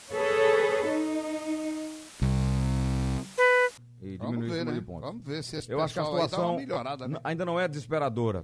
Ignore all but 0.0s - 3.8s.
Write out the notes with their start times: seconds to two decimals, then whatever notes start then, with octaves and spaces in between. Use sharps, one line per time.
0.11 G#4 A4 B4 C#5
0.88 D#4
2.22 C2
3.38 B4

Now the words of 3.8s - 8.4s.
E Vamos diminuir ver, esse número né? de pontos. Vamos ver se esse Eu acho que a situação uma melhorada, né? ainda não é desesperadora.